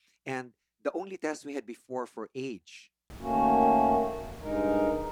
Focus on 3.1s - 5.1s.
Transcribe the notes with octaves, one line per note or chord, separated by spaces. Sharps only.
D#3 A3 A#3 C#4 F#4
G2 G#3 D#4 A#4